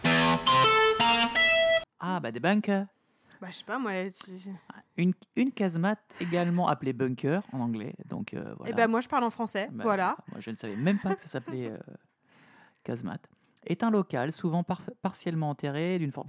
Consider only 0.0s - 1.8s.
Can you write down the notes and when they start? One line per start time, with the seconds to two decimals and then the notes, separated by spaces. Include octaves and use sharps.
0.05 E2
0.47 C3 C6
0.64 A4
1.00 A#3 A#5
1.36 E5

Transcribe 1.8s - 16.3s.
Ah, bah des bunkers. Bah, je sais pas, moi. Une, une casemate, également appelée bunker en anglais. Donc euh, voilà. Eh ben, moi, je parle en français. Bah, voilà. Moi, je ne savais même pas que ça s'appelait euh, casemate. Est un local souvent par- partiellement enterré d'une forme.